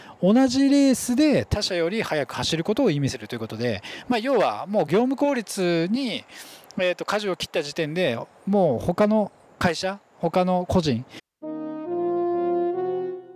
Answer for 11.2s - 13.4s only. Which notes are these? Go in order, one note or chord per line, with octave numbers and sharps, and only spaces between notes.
D#3 A#3 C#4 D#4
A#2 F3 A3 F4
A2 F#3 C4
C3 F3 C4 F#4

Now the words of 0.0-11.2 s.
同じレースで他社より速く走ることを意味するということで、まあ、要はもう業務効率に、えっと、舵を切った時点でもう他の会社他の個人